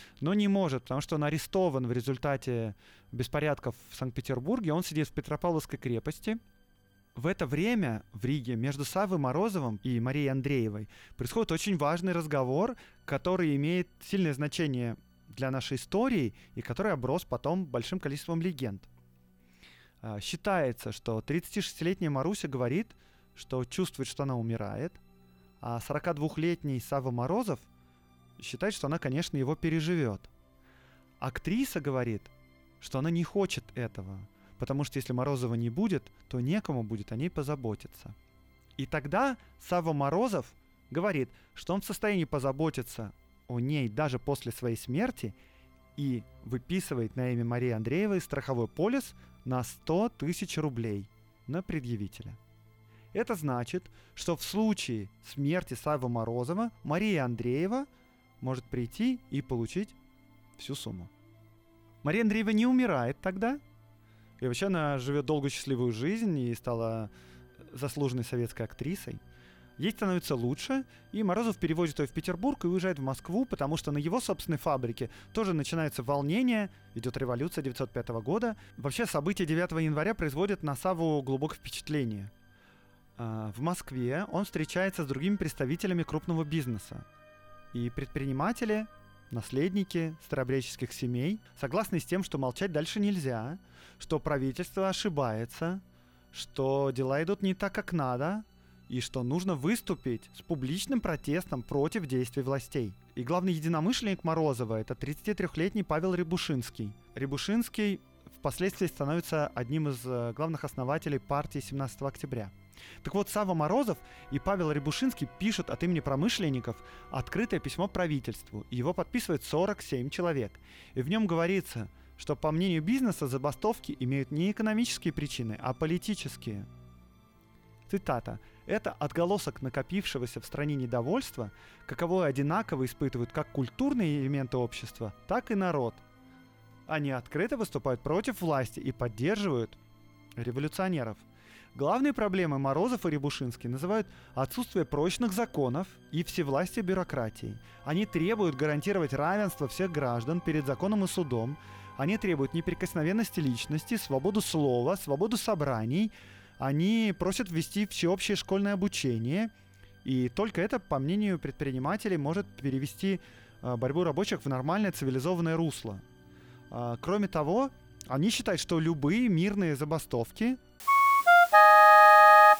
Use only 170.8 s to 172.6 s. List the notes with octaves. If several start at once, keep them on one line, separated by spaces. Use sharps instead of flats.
C#6
F5
D#5 G#5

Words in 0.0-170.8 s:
но не может, потому что он арестован в результате беспорядков в Санкт-Петербурге. Он сидит в Петропавловской крепости. В это время в Риге между Савой Морозовым и Марией Андреевой происходит очень важный разговор, который имеет сильное значение для нашей истории и который оброс потом большим количеством легенд. А, считается, что 36-летняя Маруся говорит, что чувствует, что она умирает, а 42-летний Сава Морозов считает, что она, конечно, его переживет. Актриса говорит, что она не хочет этого, потому что если Морозова не будет, то некому будет о ней позаботиться. И тогда Сава Морозов говорит, что он в состоянии позаботиться о ней даже после своей смерти и выписывает на имя Марии Андреевой страховой полис на 100 тысяч рублей. на предъявителя. Это значит, что в случае смерти Савы Морозова Мария Андреева может прийти и получить всю сумму. Мария Андреева не умирает тогда, и вообще она живет долгую счастливую жизнь и стала заслуженной советской актрисой. Ей становится лучше, и Морозов перевозит ее в Петербург и уезжает в Москву, потому что на его собственной фабрике тоже начинается волнение, идет революция 1905 года. Вообще события 9 января производят на Саву глубокое впечатление. А, в Москве он встречается с другими представителями крупного бизнеса. И предприниматели, наследники старобреческих семей согласны с тем, что молчать дальше нельзя, что правительство ошибается, что дела идут не так, как надо, и что нужно выступить с публичным протестом против действий властей. И главный единомышленник Морозова это 33-летний Павел Рябушинский. Рябушинский впоследствии становится одним из э, главных основателей партии 17 октября. Так вот, Сава Морозов и Павел Рябушинский пишут от имени промышленников открытое письмо правительству. Его подписывает 47 человек. И в нем говорится, что по мнению бизнеса забастовки имеют не экономические причины, а политические. Цитата. «Это отголосок накопившегося в стране недовольства, каковое одинаково испытывают как культурные элементы общества, так и народ. Они открыто выступают против власти и поддерживают революционеров. Главные проблемы Морозов и Рябушинский называют отсутствие прочных законов и всевластие бюрократии. Они требуют гарантировать равенство всех граждан перед законом и судом. Они требуют неприкосновенности личности, свободу слова, свободу собраний, они просят ввести всеобщее школьное обучение, и только это, по мнению предпринимателей, может перевести э, борьбу рабочих в нормальное цивилизованное русло. Э, кроме того, они считают, что любые мирные забастовки